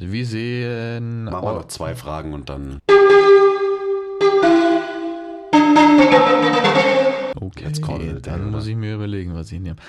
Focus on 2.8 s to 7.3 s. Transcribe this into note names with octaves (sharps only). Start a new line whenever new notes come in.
G4
G4
G4
E4
D4
D4
C4
A3
A#3
A#3
A#3
G3
C4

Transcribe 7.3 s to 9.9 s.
Okay, let's call it dann day, muss ich mir überlegen, was ich nehme.